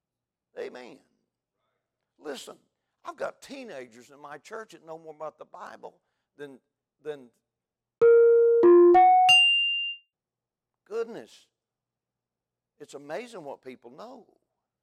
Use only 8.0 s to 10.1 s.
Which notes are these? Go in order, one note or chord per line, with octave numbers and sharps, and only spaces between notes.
A#4
F4
F#5
F7